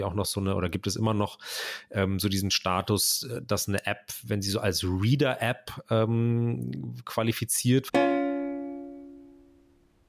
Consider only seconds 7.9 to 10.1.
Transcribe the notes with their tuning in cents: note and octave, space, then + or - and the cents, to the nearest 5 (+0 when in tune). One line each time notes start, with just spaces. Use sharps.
C#4 +30 F4 +0